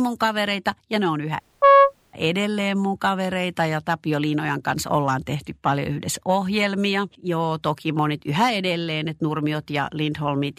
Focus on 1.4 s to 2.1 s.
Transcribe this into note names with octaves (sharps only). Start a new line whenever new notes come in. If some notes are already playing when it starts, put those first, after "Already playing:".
C#5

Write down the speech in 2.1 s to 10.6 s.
edelleen mun kavereita ja Tapio Liinojan kanssa ollaan tehty paljon yhdessä ohjelmia. Joo, toki monet yhä edelleen, että Nurmiot ja Lindholmit